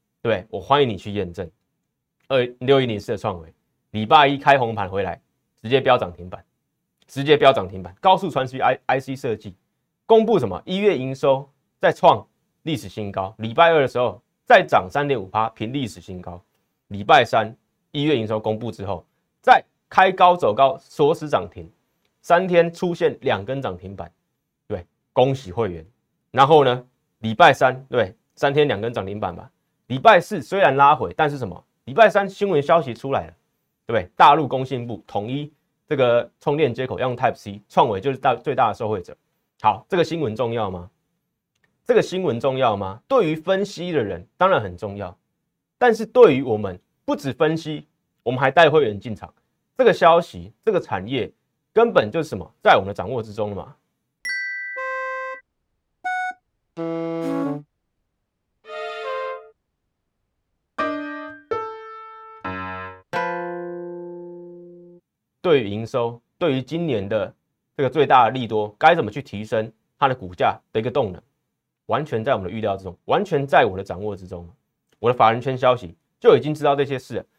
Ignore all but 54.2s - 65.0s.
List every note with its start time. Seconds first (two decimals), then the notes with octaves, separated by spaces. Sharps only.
54.25 G6 B6
54.77 C5
56.05 F#5
56.78 E3
57.23 C#4
57.45 D3
58.68 A4 D#5 F5
59.04 C5
60.79 D4 D#5 D6 G6
61.51 A4
62.44 F#2
63.13 F3 B4